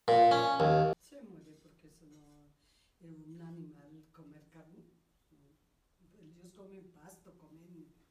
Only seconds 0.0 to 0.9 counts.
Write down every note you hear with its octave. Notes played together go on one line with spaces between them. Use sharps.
A#2
C#4
D#2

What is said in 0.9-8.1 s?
Se muere porque eso no es un animal comer carne. Ellos comen pasto, comen.